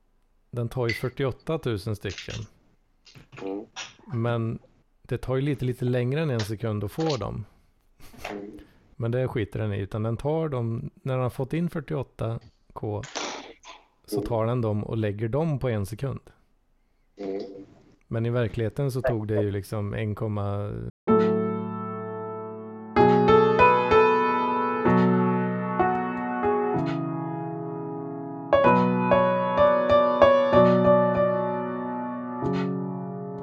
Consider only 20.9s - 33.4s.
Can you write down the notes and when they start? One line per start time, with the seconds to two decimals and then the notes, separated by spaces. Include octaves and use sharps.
21.07 A2 F#3 A4
22.96 B2 F#3 G#4
23.28 A4
23.59 B4
23.91 A4
24.85 B2 F#3
25.79 F#4
26.43 G#4
26.74 C#3 E3
28.53 C#5
28.64 B2 F#3 B4
29.11 C#5
29.57 D5
29.90 D5
30.22 C#5
30.52 B2 F#3 D5
30.85 D5
31.15 D5
32.42 C#3 F#3